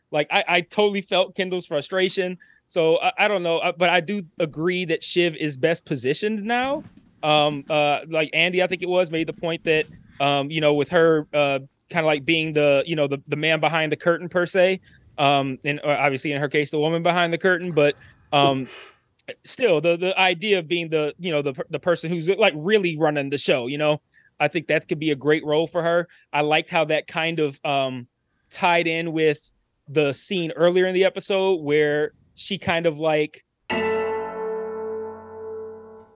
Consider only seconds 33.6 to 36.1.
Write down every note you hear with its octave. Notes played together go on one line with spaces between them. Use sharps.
F#1 A3 A4 B6 E7 F7